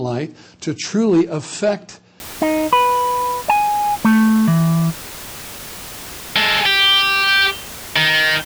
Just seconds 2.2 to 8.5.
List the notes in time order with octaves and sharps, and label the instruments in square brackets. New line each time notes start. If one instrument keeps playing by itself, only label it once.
[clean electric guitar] D#4
B4
G#5
A3
E3
[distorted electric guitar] G#3 A4
G4
D#3